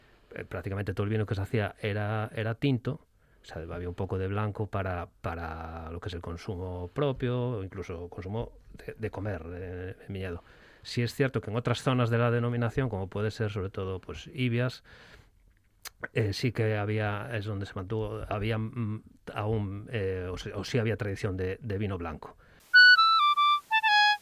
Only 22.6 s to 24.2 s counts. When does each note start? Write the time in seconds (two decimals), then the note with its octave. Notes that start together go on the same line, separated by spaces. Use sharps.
22.74 F#6
22.97 E6
23.19 D6
23.36 D6
23.71 A5
23.83 A5
23.88 G#5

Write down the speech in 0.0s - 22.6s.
eh, prácticamente todo el vino que se hacía era, era tinto, o sea, había un poco de blanco para, para lo que es el consumo propio, incluso consumo de, comer de, en viñedo. Sí es cierto que en otras zonas de la denominación, como puede ser sobre todo pues Ibias, eh, sí que había, es donde se mantuvo, había mm, aún, eh, o, o sí había tradición de, de vino blanco.